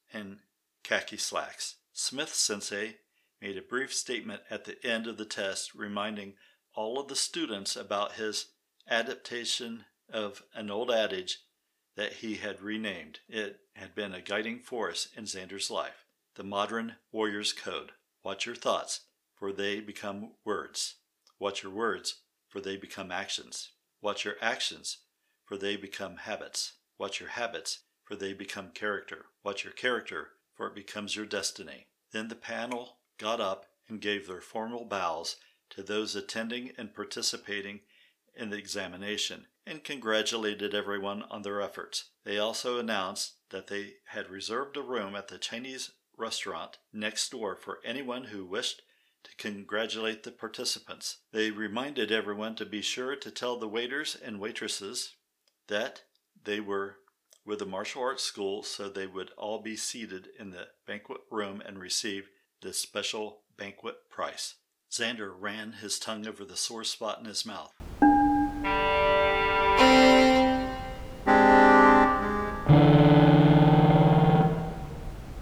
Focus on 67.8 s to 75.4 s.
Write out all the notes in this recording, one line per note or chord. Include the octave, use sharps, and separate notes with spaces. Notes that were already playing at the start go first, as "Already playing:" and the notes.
D4
D3 G3
C4
G#3 C4 D4 G4
G#3
D3 E3 A3 D4